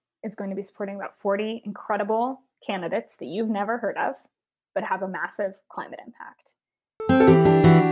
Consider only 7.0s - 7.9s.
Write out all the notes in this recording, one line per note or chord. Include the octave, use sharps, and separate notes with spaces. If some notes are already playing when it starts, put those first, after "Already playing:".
Already playing: A4
C4
A4
E3 G4
D4 G4
E3 F#4